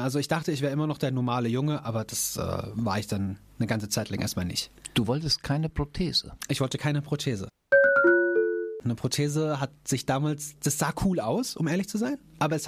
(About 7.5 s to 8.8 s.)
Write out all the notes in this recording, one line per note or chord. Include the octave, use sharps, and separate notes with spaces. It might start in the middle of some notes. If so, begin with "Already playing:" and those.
C#5 G6
F#6
F6
F4 F#6
A4